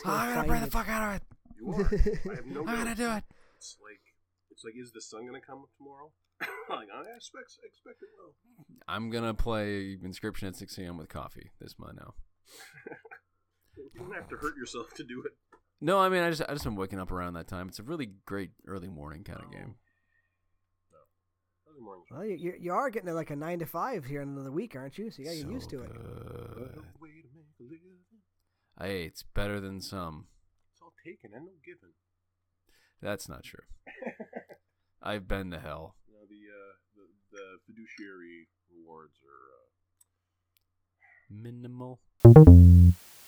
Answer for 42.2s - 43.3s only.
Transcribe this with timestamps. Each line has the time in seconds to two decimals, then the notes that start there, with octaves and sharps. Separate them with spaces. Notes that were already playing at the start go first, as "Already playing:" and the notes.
42.25 A#2
42.36 D#3
42.47 F2